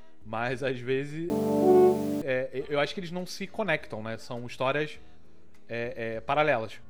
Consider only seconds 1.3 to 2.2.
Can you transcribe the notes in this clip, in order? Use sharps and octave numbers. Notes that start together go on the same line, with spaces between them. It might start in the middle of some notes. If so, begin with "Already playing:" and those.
Already playing: G2 D3 A3 D4
F#4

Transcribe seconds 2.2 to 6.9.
É, eu acho que eles não se conectam, né? São histórias é, é, paralelas.